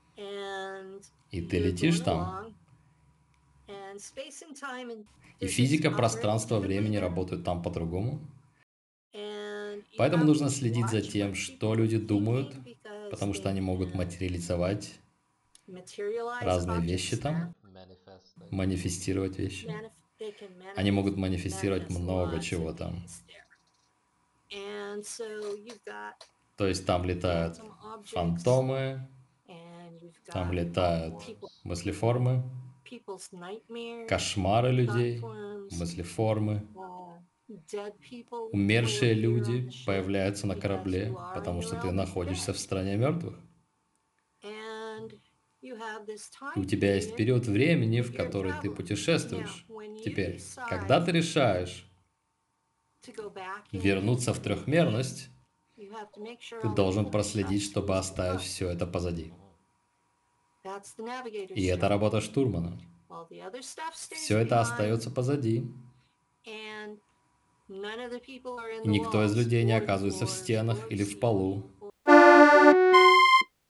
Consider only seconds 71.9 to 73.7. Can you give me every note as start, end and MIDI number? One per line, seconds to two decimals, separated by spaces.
72.08 72.72 62
72.08 72.40 65
72.54 73.22 66
72.93 73.41 84